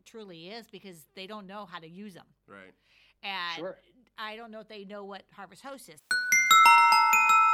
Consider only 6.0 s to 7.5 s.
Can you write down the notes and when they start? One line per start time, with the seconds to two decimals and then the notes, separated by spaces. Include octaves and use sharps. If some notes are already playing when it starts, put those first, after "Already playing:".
6.11 F#6
6.32 C7
6.51 E6
6.66 A#5
6.78 A#5
6.92 A5
7.13 D#7
7.29 E6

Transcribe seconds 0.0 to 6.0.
truly is because they don't know how to use them. Right. And Sure. I don't know if they know what Harvest Host is.